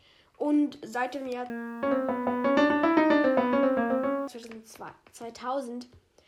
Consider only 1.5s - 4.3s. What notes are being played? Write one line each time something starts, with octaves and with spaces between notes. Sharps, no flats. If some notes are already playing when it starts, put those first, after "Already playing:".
Already playing: A#3
C#4
C4
B3
B3
C#4
D4
D4
E4
D#4
D4
C4
B3
C#4
C4
A#3
C4
C#4